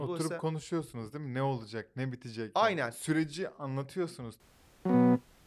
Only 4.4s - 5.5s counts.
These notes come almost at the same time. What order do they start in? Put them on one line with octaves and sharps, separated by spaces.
F#3 B3 B2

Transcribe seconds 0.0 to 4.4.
Oturup Dolayısıyla konuşuyorsunuz değil mi? Ne olacak, ne bitecek? Aynen. Süreci anlatıyorsunuz